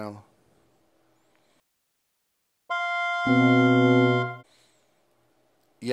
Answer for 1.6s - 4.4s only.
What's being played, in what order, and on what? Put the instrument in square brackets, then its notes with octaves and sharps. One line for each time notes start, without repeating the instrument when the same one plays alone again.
[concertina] F5 C6
[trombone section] B2 [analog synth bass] C4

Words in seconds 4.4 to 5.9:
E